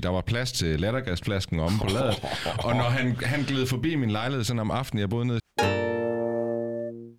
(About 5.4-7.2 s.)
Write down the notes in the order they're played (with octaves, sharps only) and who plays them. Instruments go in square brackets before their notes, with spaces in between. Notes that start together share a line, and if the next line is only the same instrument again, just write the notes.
[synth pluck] G2 G#5 [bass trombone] A#2 [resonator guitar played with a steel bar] A4 A#4 [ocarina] D5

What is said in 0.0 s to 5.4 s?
Der var plads til lattergasflasken omme på ladet. Og når han, han gled forbi min lejlighed sådan om aftenen, jeg boede nede i